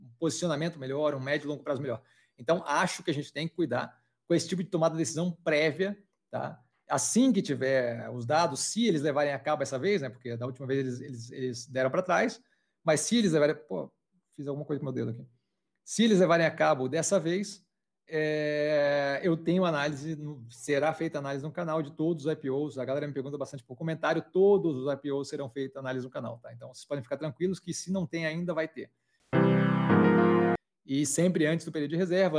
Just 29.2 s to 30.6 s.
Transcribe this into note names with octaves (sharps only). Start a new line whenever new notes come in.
C3 E3 G3 C5
G#2 F3 G#3 B3 A#4
A#4
F4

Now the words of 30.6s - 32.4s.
E sempre antes do período de reserva.